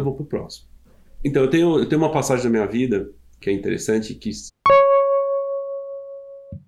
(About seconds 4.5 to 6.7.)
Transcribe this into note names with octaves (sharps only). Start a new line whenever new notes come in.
C#5 C#6